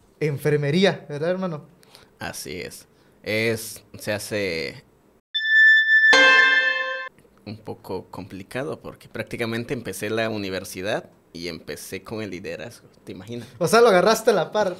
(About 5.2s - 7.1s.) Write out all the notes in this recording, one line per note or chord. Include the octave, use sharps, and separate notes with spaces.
A6
C5